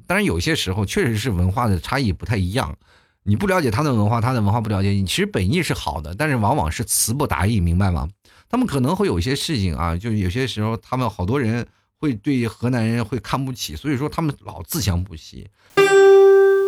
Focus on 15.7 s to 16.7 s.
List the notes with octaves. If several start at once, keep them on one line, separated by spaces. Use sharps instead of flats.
G4